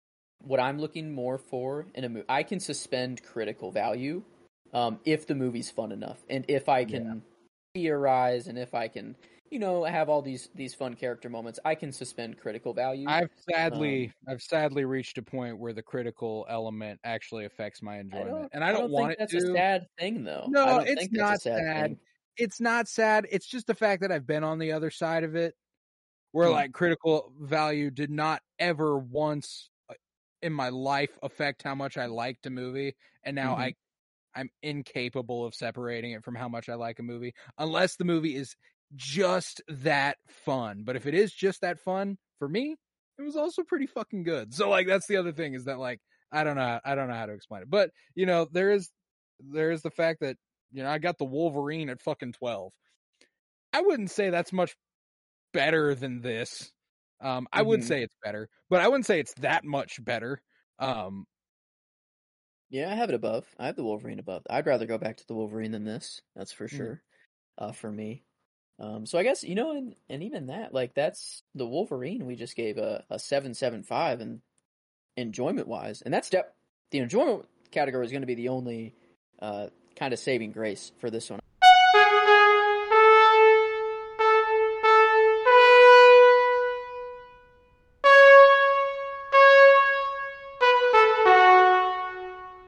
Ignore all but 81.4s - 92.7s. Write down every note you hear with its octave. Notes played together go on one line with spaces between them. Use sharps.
F#5
G#4
G#4
A4
A4
A4
B4
C#5
C#5
B4
A4
F#4